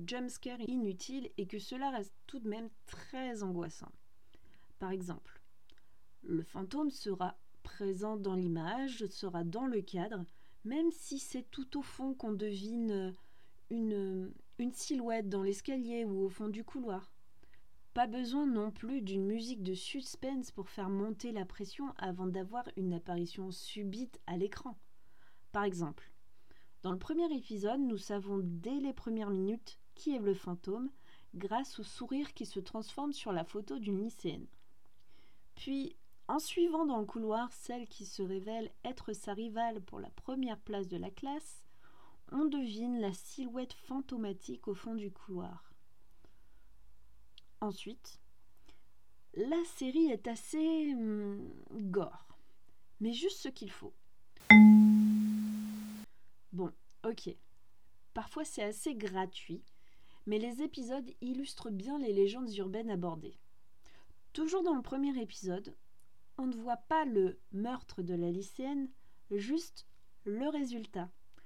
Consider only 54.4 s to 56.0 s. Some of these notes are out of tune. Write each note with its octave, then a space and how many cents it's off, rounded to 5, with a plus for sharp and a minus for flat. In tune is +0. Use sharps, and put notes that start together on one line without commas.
G#3 +40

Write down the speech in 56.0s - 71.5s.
Bon, ok. Parfois c'est assez gratuit, mais les épisodes illustrent bien les légendes urbaines abordées. Toujours dans le premier épisode, on ne voit pas le meurtre de la lycéenne, juste le résultat.